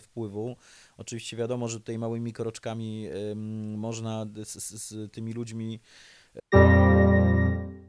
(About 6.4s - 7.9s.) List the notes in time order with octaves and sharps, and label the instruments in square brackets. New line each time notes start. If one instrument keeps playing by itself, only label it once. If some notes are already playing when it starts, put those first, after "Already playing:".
[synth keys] F2 A#2 G3 G4 A#6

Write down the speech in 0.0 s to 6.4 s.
wpływu. Oczywiście wiadomo, że tutaj małymi kroczkami można z, z tymi ludźmi